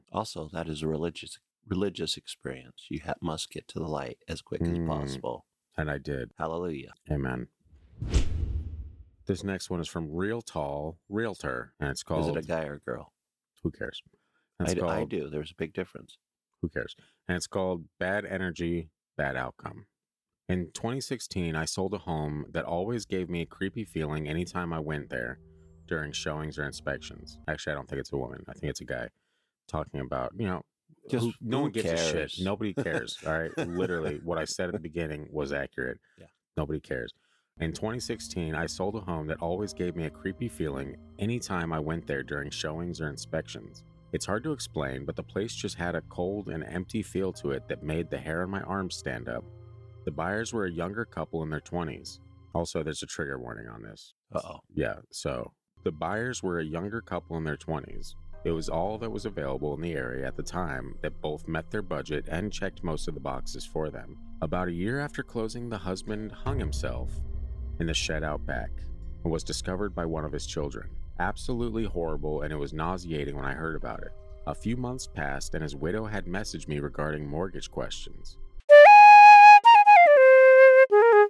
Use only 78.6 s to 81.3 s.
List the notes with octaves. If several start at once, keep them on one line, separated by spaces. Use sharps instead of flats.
D5
G#5
A#5
G#5
G#5
F5
D5
C5
G#4
A#4
G#4